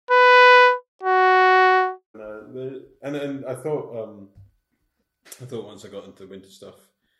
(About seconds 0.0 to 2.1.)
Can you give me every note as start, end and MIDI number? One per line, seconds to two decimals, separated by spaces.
0.11 0.75 71
1.03 1.93 66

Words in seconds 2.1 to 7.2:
No, the, and then I thought, um, I thought once I got into winter stuff,